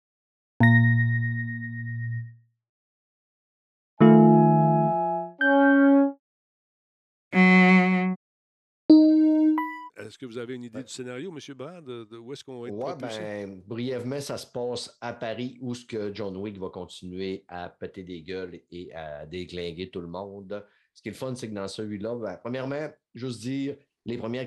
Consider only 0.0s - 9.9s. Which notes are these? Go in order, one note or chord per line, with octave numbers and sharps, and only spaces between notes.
A#2 A#6
D#3 F3 A3 F4 E5 G#5
C#4 G6
F#3
D#4
B5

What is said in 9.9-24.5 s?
Est-ce que vous avez une idée du scénario, M. Brad? De, de où est-ce qu'on va être Ouais, propulsé? ben, brièvement, ça se à Paris où ce que John Wick va continuer à péter des gueules et à déglinguer tout le monde. Ce qui est le fun, c'est que dans celui-là, ben, premièrement, juste dire, les premières